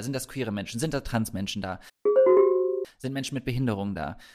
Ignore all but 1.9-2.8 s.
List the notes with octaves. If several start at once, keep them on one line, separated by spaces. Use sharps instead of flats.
G#4
C5
F#4
G4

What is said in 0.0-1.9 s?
Sind das queere Menschen? Sind da Transmenschen da?